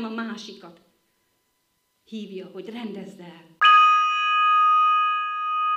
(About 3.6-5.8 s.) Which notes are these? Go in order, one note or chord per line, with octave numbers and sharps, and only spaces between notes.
D#6 G#6 D#7 F#7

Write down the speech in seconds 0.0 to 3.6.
a másikat hívja, hogy rendezd el,